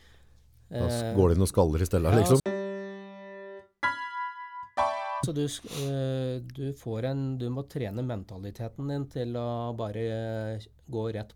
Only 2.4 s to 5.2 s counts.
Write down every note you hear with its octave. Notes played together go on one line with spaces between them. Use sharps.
G3
B5 F6 G#6 B6
D5 E5 G5 A5 B5 C#6